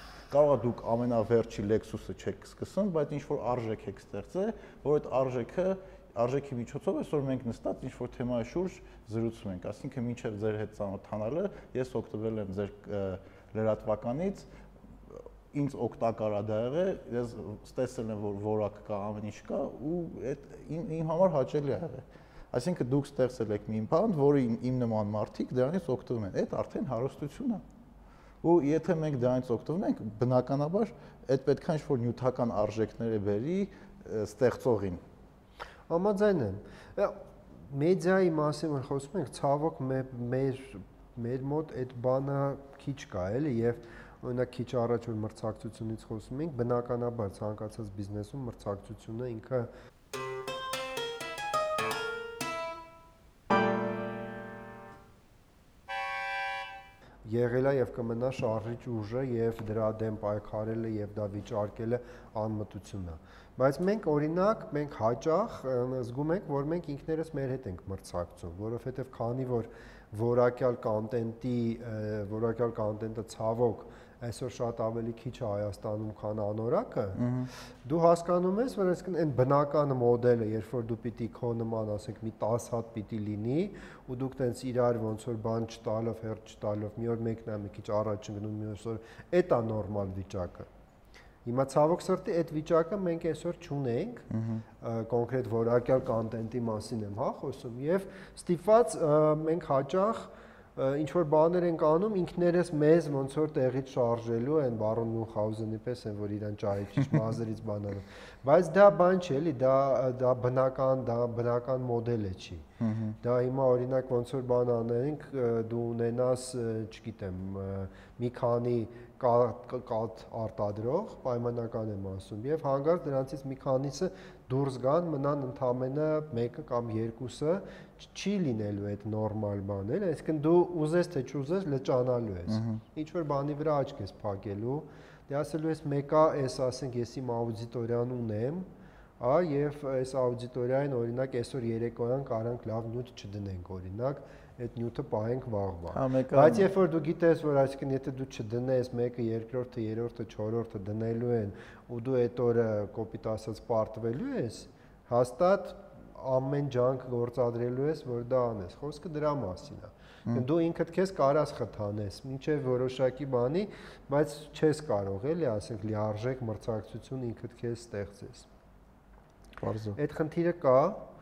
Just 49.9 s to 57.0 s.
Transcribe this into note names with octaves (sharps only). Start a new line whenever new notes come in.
C3
C5
C4
A#4
E4
G#5
D#5
A2
A#4
E4
A#2 G3 A3 G5 B5 D6
C#5 G5 A5 B5 C#6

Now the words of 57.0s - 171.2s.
եղել է եւ կմնա շարժիչ ուժը եւ դրա դեմ պայքարելը եւ դա վիճարկելը անմտություն է բայց մենք օրինակ մենք հաճախ զգում ենք որ մենք ինքներս մեր հետ ենք մրցակցում որովհետեւ քանի որ որակյալ կոնտենտի որակյալ կոնտենտը ցավոք այսօր շատ ավելի քիչ է Հայաստանում, քան անորակը, դու հասկանում ես, որ այսինքն այն բնական մոդելը, երբ որ դու պիտի քո նման, ասենք, մի 10 հատ պիտի լինի, ու դուք տենց իրար ոնց որ բան չտալով, հերթ չտալով, մի օր մեկն է մի քիչ առաջ ընկնում, մյուս օր, դա նորմալ վիճակը։ Հիմա ցավոք սրտի այդ վիճակը մենք այսօր չունենք, կոնկրետ որակյալ կոնտենտի մասին եմ հա խոսում եւ ստիպված մենք հաճախ ինչ որ բաներ ենք անում ինքներս մեզ ոնց որ տեղից շարժելու են բարոն Մունխաուզենի պես են որ իրան ճահի ճիշտ մազերից բանալու բայց դա բան չէ էլի դա դա բնական դա բնական մոդել է չի դա հիմա օրինակ ոնց որ բան անենք դու ունենաս չգիտեմ մի քանի կատ արտադրող պայմանական եմ ասում եւ հանգարտ դրանցից մի քանիսը դուրս գան մնան ընդամենը մեկը կամ երկուսը չի լինելու այդ նորմալ բան էլ այսինքն դու ուզես թե չուզես լճանալու ես ինչ որ բանի վրա աչք ես փակելու դե ասելու ես մեկը էս ասենք ես իմ աուդիտորիան ունեմ Ա եւ այս աուդիտորիային օրինակ այսօր երեկոյան կարանք լավ նյութ չդնենք օրինակ այդ նյութը պահենք վաղվա։ հա, Բայց երբ որ դու գիտես, որ այսինքն եթե դու չդնես մեկը, երկրորդը, երրորդը, չորրորդը դնելու են ու դու այդ օրը կոպիտ ասած պարտվելու ես, հաստատ ամեն ջանք գործադրելու ես, որ դա անես։ Խոսքը դրա մասին է։ Դու ինքդ քեզ կարաս խթանես, ինչեւ որոշակի բանի, բայց չես կարող էլի, ասենք լիարժեք մրցակցություն ինքդ քեզ ստեղծես։ Բարձր։ Այդ խնդիրը կա,